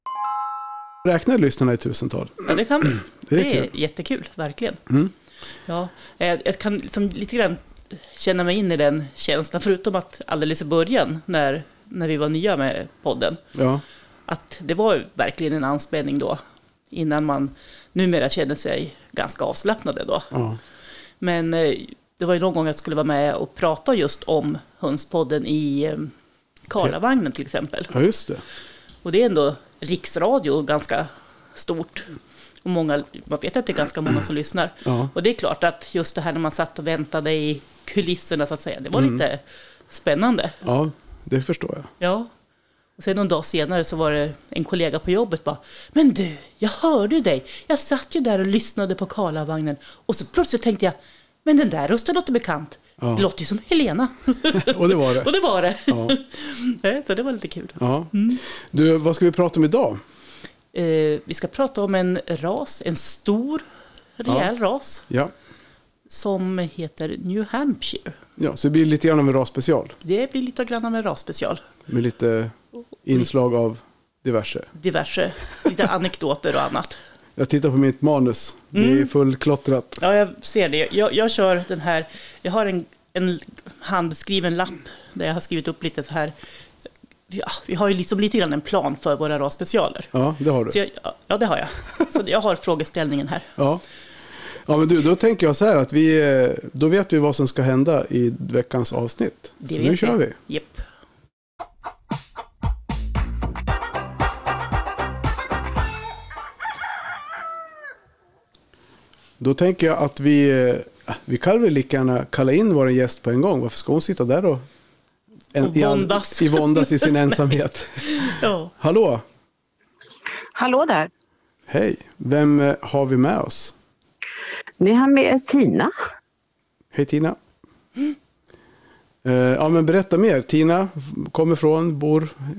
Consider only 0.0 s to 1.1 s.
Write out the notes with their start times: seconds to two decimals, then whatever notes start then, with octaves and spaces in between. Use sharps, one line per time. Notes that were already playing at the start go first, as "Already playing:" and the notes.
0.06 C6
0.15 G#5
0.24 E6